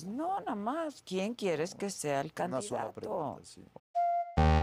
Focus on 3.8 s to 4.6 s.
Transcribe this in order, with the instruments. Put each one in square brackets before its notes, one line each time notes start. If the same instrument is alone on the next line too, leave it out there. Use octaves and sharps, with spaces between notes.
[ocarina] F5
[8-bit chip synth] D#2 [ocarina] G5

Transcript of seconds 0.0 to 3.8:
pregunta. no, nada más. ¿Quién quieres que sea el Una candidato? sola pregunta, sí,